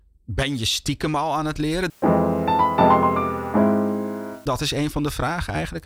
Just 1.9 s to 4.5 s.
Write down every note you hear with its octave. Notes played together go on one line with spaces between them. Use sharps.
F2 E3 G#3 C4
A5
B5
F2 C3 G#3 B3 A5
C6
C6
D6
G#2 G#3 C4 E4